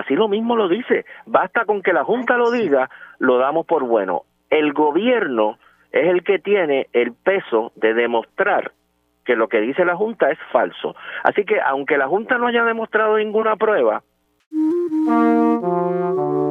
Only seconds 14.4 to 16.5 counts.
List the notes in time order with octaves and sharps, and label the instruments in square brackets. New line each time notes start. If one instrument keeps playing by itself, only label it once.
[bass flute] D#4
F4
D#4
[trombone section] A#3
[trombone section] F3 [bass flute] F#4
[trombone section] D3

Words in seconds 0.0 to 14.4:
Así lo mismo lo dice. Basta con que la Junta lo diga, lo damos por bueno. El gobierno es el que tiene el peso de demostrar que lo que dice la Junta es falso. Así que aunque la Junta no haya demostrado ninguna prueba,